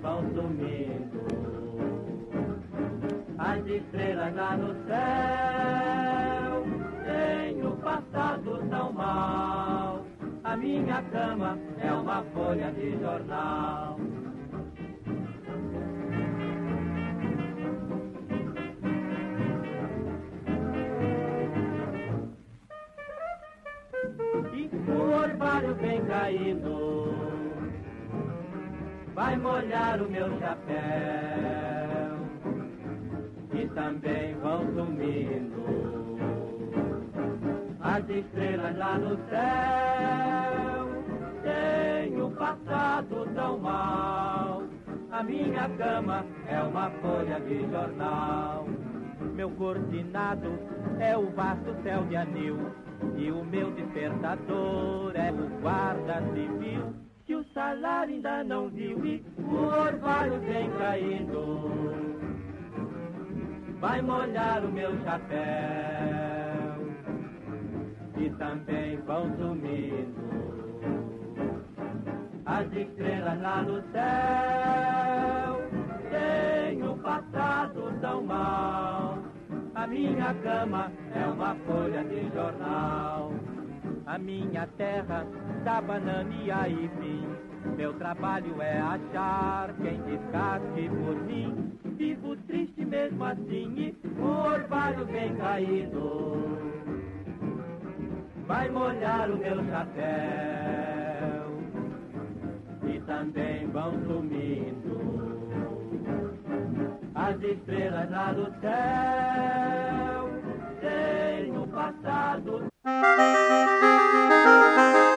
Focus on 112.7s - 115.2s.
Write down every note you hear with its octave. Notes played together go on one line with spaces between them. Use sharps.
C4
G4 F5
C4 D#5
G4
C4
G4
C4 G#4
G4
C4
D#4 G#4
C4 A#4
D#4 G#4
C4 C5
D#4 G#4